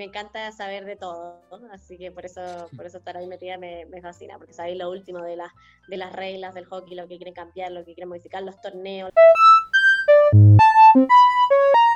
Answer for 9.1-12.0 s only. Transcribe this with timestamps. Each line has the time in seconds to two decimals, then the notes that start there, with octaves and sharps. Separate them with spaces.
9.16 E5
9.35 E6
9.73 G6
10.08 D5
10.33 G#2
10.59 A5
10.95 C4
11.09 B5
11.50 C#5
11.74 A#5